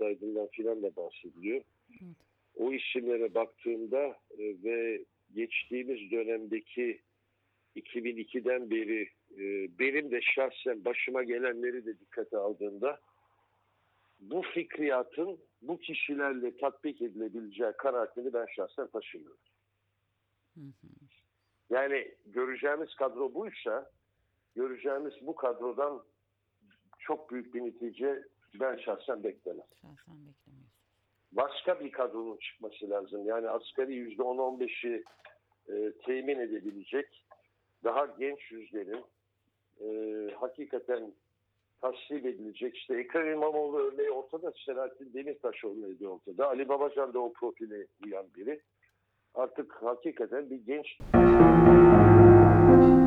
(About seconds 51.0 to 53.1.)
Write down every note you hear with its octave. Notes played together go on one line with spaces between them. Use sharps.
A#1
E3
A#1
G#2
A#1
E3
C4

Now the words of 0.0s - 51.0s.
Aydın'dan filan da bahsediliyor. Evet. O isimlere baktığımda e, ve geçtiğimiz dönemdeki 2002'den beri e, benim de şahsen başıma gelenleri de dikkate aldığımda bu fikriyatın bu kişilerle tatbik edilebileceği kanaatini ben şahsen taşımıyorum. Hı hı. Yani göreceğimiz kadro buysa göreceğimiz bu kadrodan çok büyük bir netice ben şahsen beklemem. Şahsen beklemiyorsun. Başka bir kadronun çıkması lazım. Yani asgari %10-15'i e, temin edebilecek daha genç yüzlerin e, hakikaten tasvip edilecek. İşte Ekrem İmamoğlu örneği ortada, Selahattin Demirtaş örneği ortada. Ali Babacan da o profile uyan biri. Artık hakikaten bir genç